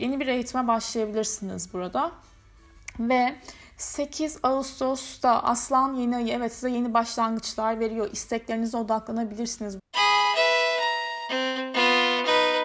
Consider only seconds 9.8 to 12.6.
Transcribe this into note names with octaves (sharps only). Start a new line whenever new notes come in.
G#4 B5
B4 E5
A#5
C4
B3 F4
D#4 B4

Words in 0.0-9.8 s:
Yeni bir eğitime başlayabilirsiniz burada. Ve 8 Ağustos'ta Aslan yeni ayı evet size yeni başlangıçlar veriyor. İsteklerinize odaklanabilirsiniz